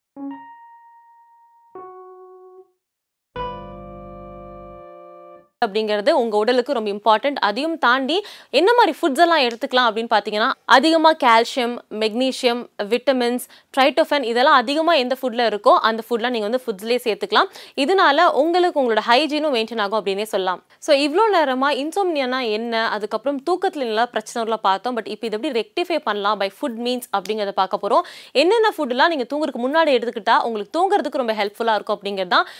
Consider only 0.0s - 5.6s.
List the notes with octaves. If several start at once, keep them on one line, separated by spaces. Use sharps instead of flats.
C#4
A#5
F#4
G1 A2 F3 B4 D5